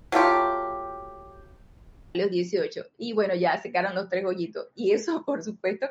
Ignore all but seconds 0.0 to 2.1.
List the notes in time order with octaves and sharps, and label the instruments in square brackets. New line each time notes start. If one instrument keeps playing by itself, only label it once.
[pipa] F#3 A3 F4 G4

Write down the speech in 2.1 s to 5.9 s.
los 18. Y bueno, ya se quedaron los tres hoyitos. Y eso, por supuesto,